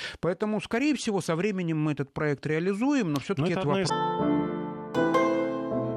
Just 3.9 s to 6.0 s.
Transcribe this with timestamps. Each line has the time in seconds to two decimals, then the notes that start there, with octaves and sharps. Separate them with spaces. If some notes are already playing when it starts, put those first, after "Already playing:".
Already playing: D3 F3 B3 F4 A4
4.19 D3 F3 A3 D4
4.94 C3 E3 A3 C4 E4 B4
5.14 C5
5.71 B2 A3 E4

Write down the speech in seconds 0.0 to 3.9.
Поэтому, скорее всего, со временем мы этот проект реализуем, но все-таки это, это одна вопрос...